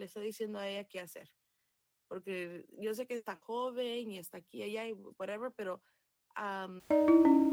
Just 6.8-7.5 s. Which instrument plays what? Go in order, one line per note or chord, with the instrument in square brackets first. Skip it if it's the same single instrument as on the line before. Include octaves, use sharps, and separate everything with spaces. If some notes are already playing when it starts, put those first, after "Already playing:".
[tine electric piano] D#4 [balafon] D5
[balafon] E4
C#4